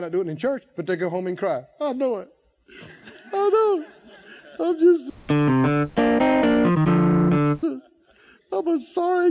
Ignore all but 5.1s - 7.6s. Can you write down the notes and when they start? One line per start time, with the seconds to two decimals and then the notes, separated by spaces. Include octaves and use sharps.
5.30 D3
5.48 C3
5.64 D3
5.98 A#3 D4
6.20 C4 D#4
6.43 A#3 D4
6.65 F3
6.77 D#3
6.86 D3 F3
7.32 D3